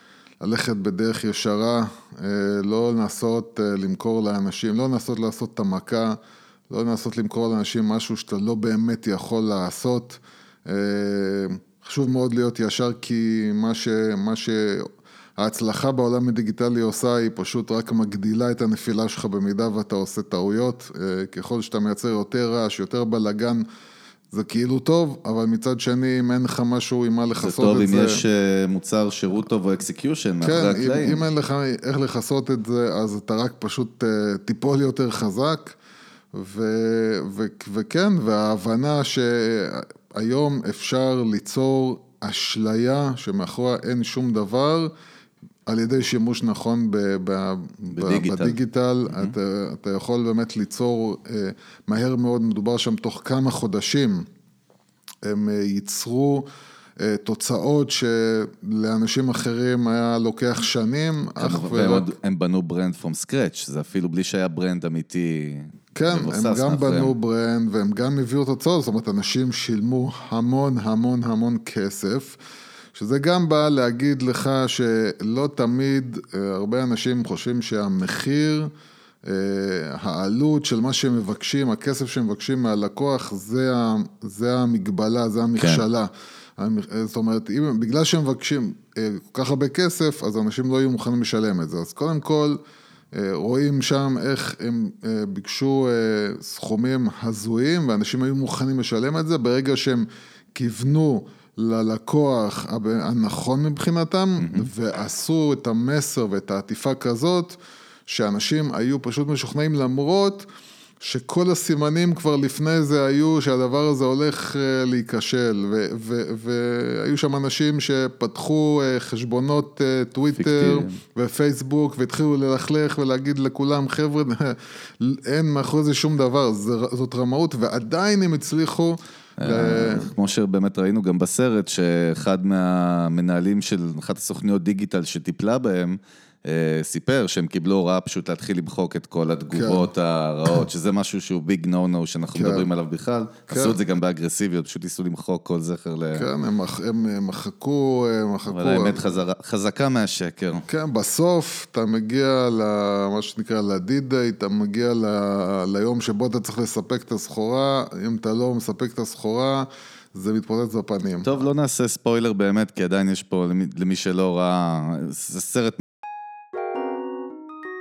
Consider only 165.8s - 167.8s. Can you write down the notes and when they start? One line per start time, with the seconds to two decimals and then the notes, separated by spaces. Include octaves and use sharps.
166.03 G#5
166.53 F#4 G#4 A#4 D#5 F5 G5
166.75 C4 C#4 F#4 B4 A#5
167.30 D#4
167.49 D#6
167.63 F#4 A#6